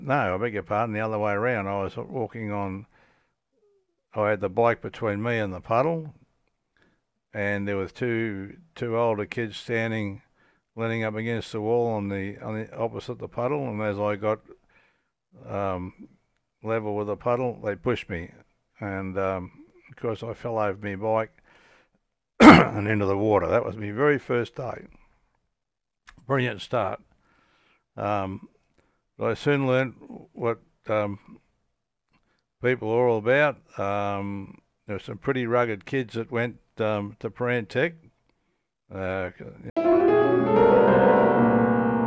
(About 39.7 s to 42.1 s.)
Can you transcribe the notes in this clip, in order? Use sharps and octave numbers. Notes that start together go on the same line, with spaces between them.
E4
F4
F#4
G4
B2 G#4
C#4
F#4
G#3
A4
C2 A#4
B2 B4
C2 C5
A3 B4
A3 A#4
A#2